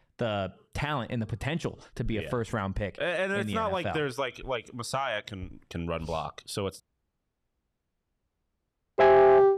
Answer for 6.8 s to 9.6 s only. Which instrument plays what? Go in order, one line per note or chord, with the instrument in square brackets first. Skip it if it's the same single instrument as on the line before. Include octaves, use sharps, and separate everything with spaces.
[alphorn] G4 [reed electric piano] C5 E5 G#5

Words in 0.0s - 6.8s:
the talent and the potential to be a first round pick. and in it's not like there's like like Messiah can can run block, so it's